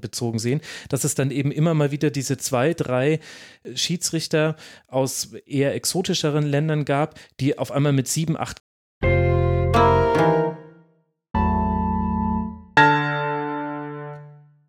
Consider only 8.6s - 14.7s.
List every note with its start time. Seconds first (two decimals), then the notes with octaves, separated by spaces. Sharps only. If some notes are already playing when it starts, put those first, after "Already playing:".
9.03 F1 F4 G4 C5
9.74 A#3 E4 A#4
10.15 D#3 E3
11.34 G#1 E2 F#3 A3 A5 B5
12.77 D3 A5 F6 G#6 A#6